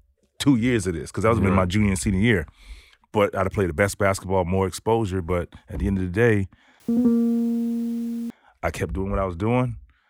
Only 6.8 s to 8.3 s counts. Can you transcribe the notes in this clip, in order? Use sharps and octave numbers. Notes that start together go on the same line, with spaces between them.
A#3
B3
A#3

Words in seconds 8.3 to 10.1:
I kept doing what I was doing,